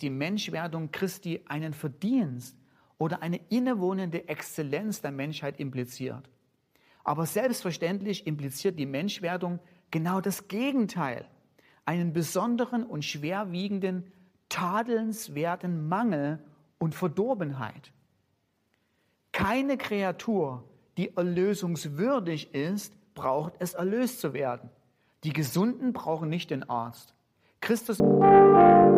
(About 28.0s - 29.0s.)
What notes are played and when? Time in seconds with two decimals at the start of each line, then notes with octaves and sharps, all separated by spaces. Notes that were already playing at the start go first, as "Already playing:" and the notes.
Already playing: D3 G3 A#3
28.19 G4
28.54 F4